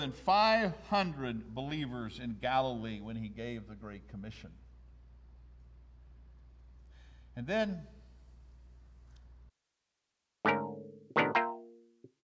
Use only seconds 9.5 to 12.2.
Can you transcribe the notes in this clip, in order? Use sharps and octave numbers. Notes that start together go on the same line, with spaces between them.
G#2 D3 A3 C#4 A#4
A2 C3 D#3 B3 D4 A#4
A#3 F4 E5 G5 A#5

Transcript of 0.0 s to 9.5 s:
than 500 believers in Galilee when he gave the Great Commission. And then,